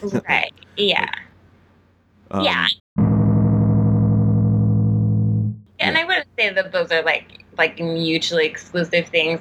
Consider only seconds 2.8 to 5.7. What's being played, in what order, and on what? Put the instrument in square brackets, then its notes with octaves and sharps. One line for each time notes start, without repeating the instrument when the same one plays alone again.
[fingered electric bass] A2 E3 G#3